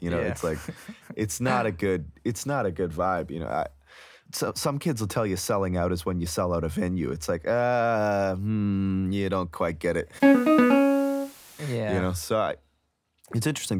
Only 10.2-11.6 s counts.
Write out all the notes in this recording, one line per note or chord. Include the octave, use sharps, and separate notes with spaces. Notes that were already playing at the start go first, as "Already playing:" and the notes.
C#4
B3
D#4
B3
C#4